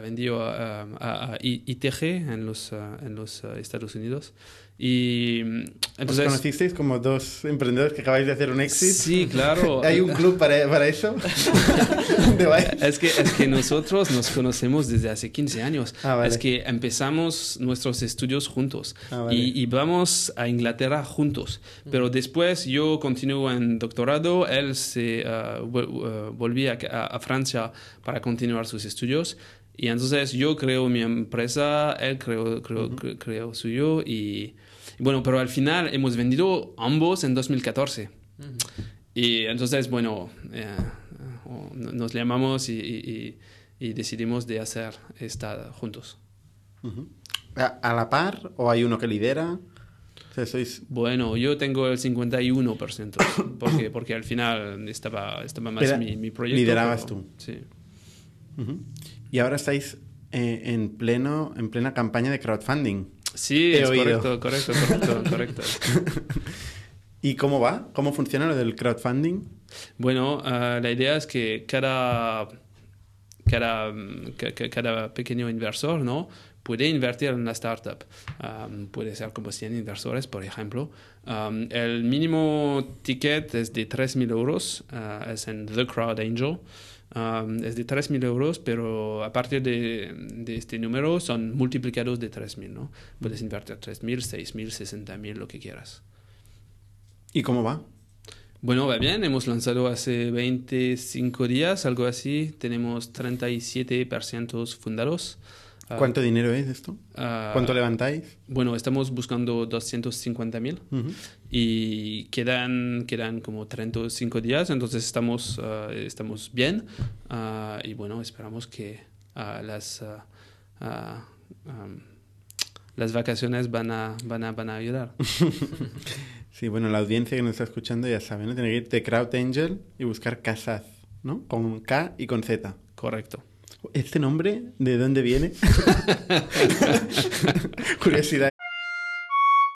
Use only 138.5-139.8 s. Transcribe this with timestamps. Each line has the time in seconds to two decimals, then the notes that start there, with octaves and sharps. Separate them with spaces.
138.62 F5
139.31 C#6